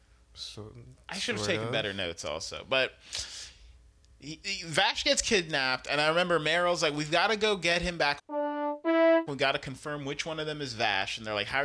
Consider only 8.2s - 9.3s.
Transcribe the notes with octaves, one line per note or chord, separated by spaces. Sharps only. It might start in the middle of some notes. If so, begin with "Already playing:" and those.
D4
E4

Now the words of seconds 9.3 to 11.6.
We've got to confirm which one of them is Vash." And they're like, "How are